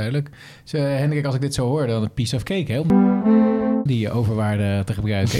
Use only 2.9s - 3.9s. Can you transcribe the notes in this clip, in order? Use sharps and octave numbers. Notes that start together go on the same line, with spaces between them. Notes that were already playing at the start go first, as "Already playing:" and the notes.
Already playing: G3 B3
A3 C4